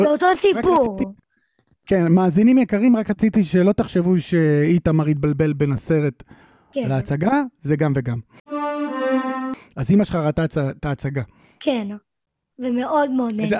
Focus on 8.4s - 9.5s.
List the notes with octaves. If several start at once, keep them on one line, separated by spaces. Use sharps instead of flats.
D4
C4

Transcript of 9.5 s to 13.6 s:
אז אמא שלך ראתה את ההצגה. כן. ומאוד מאוד נהנתה.